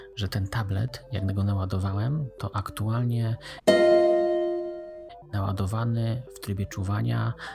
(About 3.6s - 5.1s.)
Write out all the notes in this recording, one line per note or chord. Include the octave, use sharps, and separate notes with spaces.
F4 D#5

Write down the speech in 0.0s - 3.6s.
że ten tablet, jak go naładowałem, to aktualnie